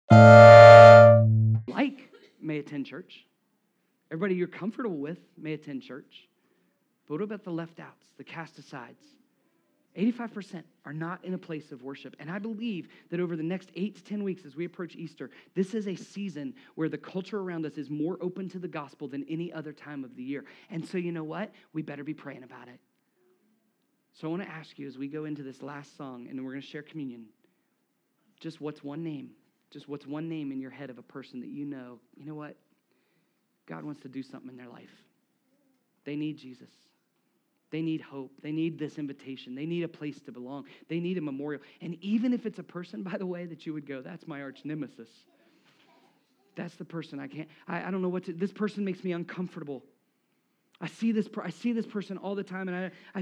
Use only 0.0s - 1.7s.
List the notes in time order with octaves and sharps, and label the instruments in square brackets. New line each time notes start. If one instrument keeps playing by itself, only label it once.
[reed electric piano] A2 [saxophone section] A3 D#5 F5 [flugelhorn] D5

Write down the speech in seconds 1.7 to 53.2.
like may attend church. Everybody you're comfortable with may attend church. But what about the left outs, the cast asides? 85% are not in a place of worship. And I believe that over the next eight to 10 weeks as we approach Easter, this is a season where the culture around us is more open to the gospel than any other time of the year. And so, you know what? We better be praying about it. So, I want to ask you as we go into this last song and we're going to share communion, just what's one name? Just what's one name in your head of a person that you know, you know what? God wants to do something in their life. They need Jesus. They need hope. They need this invitation. They need a place to belong. They need a memorial. And even if it's a person, by the way, that you would go, that's my arch nemesis. That's the person I can't, I, I don't know what to, this person makes me uncomfortable. I see this, I see this person all the time, and I, I